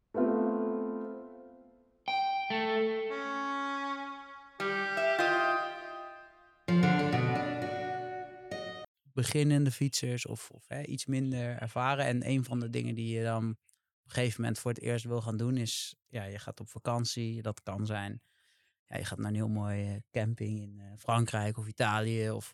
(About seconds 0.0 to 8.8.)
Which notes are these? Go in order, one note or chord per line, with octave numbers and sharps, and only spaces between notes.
A3 B3 C4 F4
G5
A3
C#4
G3 G4
E5
F4 D#5 G5
F3
D3
D4
B2
D4
F#4
D#5